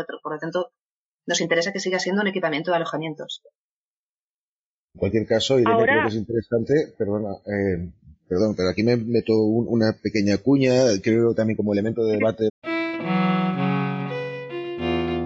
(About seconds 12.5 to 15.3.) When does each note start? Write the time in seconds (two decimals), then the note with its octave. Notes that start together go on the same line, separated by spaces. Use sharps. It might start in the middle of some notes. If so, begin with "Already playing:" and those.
12.65 E4
13.00 E3 F#3
13.56 C#3 F#3
14.08 B4
14.50 F4
14.79 E2 F4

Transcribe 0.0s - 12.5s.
otro. Por lo tanto, nos interesa que siga siendo un equipamiento de alojamientos. En cualquier caso, Irene, Ahora... creo que es interesante, perdona, eh, perdón, pero aquí me meto un, una pequeña cuña, creo también como elemento de debate